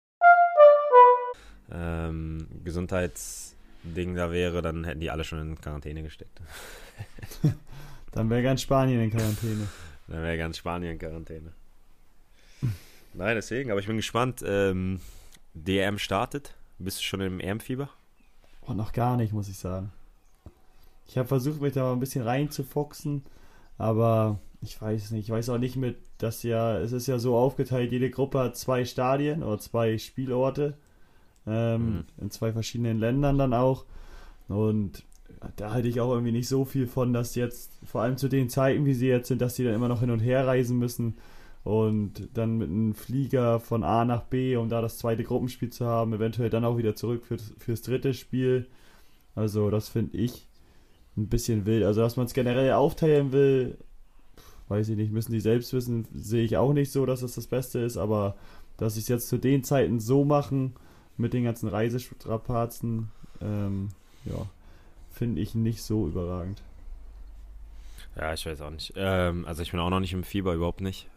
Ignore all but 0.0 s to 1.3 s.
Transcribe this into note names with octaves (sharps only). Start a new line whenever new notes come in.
F5
D5
B4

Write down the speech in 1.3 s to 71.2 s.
ähm, Gesundheitsding da wäre, dann hätten die alle schon in Quarantäne gesteckt. Dann wäre ganz Spanien in Quarantäne. Dann wäre ganz Spanien in Quarantäne. Nein, deswegen, aber ich bin gespannt. Ähm, DM startet. Bist du schon im EM-Fieber? Oh, noch gar nicht, muss ich sagen. Ich habe versucht, mich da mal ein bisschen reinzufoxen, aber ich weiß nicht. Ich weiß auch nicht mit, dass ja, es ist ja so aufgeteilt, jede Gruppe hat zwei Stadien oder zwei Spielorte. Ähm, Mhm. In zwei verschiedenen Ländern dann auch. Und da halte ich auch irgendwie nicht so viel von, dass jetzt, vor allem zu den Zeiten, wie sie jetzt sind, dass die dann immer noch hin und her reisen müssen und dann mit einem Flieger von A nach B, um da das zweite Gruppenspiel zu haben, eventuell dann auch wieder zurück für, fürs dritte Spiel. Also das finde ich ein bisschen wild. Also dass man es generell aufteilen will, weiß ich nicht, müssen die selbst wissen, sehe ich auch nicht so, dass es das Beste ist, aber dass sie es jetzt zu den Zeiten so machen, mit den ganzen Reisestrapazen, ähm, ja, finde ich nicht so überragend. Ja, ich weiß auch nicht. Ähm, also ich bin auch noch nicht im Fieber, überhaupt nicht.